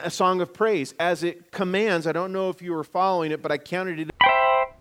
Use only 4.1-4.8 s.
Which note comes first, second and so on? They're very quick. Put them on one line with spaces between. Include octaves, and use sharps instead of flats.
B5 G5 C5 E5